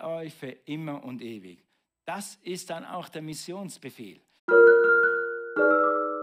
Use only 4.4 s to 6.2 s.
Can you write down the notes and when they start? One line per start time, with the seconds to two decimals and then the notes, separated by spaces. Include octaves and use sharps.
4.48 F4 A#4 C#5 F6
4.67 F#6
4.84 F6
5.03 F#6
5.56 D#4 G#4 B4 D5 F6
5.71 E6
5.83 D6